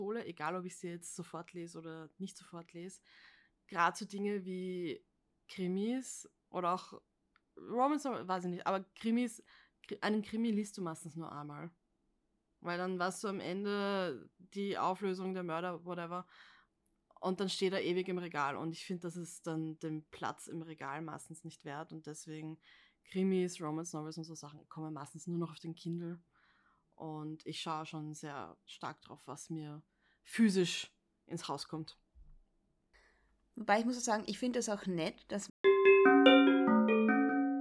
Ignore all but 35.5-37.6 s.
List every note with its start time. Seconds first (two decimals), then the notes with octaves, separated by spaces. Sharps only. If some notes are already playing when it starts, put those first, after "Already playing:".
35.64 G4
35.85 G4
36.05 C#4
36.26 C#4 C5
36.47 F#4
36.67 A3
36.88 A4
37.09 C#4
37.29 C#4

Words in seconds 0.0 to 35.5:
hole, egal ob ich sie jetzt sofort lese oder nicht sofort lese. Gerade so Dinge wie Krimis oder auch Romans, weiß ich nicht, aber Krimis, einen Krimi liest du meistens nur einmal. Weil dann weißt du am Ende die Auflösung der Mörder, whatever. Und dann steht er ewig im Regal. Und ich finde, das ist dann den Platz im Regal meistens nicht wert. Und deswegen Krimis, Romance Novels und so Sachen kommen meistens nur noch auf den Kindle. Und ich schaue schon sehr stark drauf, was mir physisch ins Haus kommt. Wobei ich muss sagen, ich finde es auch nett, dass